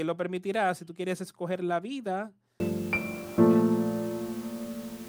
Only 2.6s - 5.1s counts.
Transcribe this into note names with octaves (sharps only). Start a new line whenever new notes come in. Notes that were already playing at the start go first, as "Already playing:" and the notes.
Already playing: G2 F3 A3 E7
D7
A#2 F3 A3